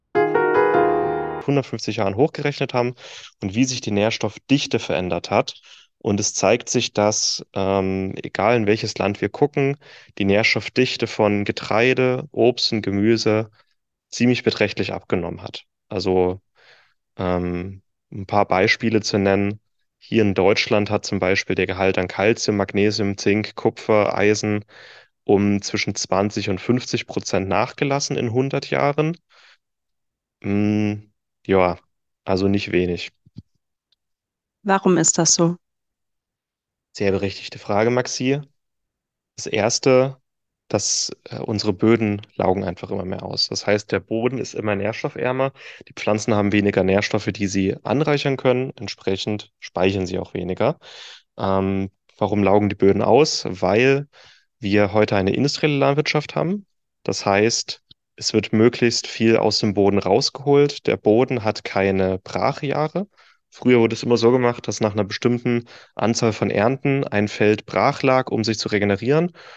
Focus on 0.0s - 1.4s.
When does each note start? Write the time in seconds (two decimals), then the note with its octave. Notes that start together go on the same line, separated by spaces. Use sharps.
0.15 D#3 F4 G#4
0.34 F#4 A#4
0.45 D#3
0.54 G#4 B4
0.74 D#2 F4 G#4
1.03 D#2